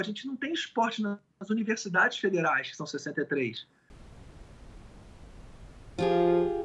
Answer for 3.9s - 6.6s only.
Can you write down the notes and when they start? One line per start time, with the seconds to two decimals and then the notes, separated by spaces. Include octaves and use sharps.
5.98 F3 F4 G4 G#4